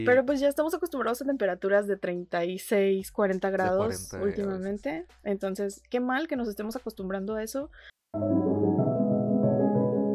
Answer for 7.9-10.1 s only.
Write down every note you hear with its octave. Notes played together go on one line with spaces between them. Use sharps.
G#2 E5
C#5
F#3 C#4 E4
F#4
G#2 G#4
F#3 C#4 G#4
B2 E5
G#3 B3
B2
G#3 B3
B2 C#5
G#3 C#4 G#4
B2 B4
G#3 C#4 G#4